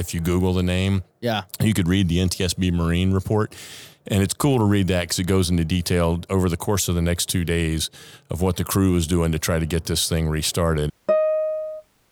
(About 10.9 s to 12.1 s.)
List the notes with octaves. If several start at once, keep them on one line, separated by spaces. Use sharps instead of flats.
D#5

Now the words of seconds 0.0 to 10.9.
If you Google the name, Yeah. you could read the NTSB Marine report. And it's cool to read that because it goes into detail over the course of the next two days of what the crew was doing to try to get this thing restarted.